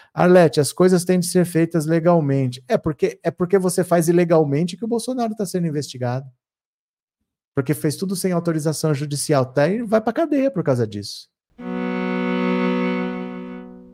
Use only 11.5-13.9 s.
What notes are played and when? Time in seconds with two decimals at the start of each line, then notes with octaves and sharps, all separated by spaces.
11.63 F#3 B3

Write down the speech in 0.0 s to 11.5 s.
Arlete, as coisas têm de ser feitas legalmente. É porque é porque você faz ilegalmente que o Bolsonaro está sendo investigado porque fez tudo sem autorização judicial, tá? E vai para cadeia por causa disso,